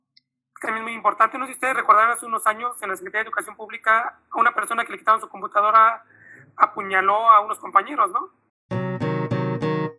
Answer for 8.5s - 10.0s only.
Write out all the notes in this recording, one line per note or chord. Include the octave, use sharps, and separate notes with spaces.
C3 D#3 F#3
C3 D#3 F#3
C3 D#3 F#3
C3 D#3 F#3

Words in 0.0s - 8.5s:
también muy importante, no sé si ustedes recordarán hace unos años en la Secretaría de Educación Pública a una persona que le quitaron su computadora apuñaló a unos compañeros, ¿no?